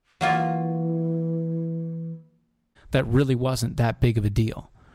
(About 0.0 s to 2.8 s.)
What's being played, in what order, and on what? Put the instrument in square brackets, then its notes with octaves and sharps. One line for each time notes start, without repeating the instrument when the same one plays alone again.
[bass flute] E3 [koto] F#3 A#3 F4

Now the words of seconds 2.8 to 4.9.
that really wasn't that big of a deal.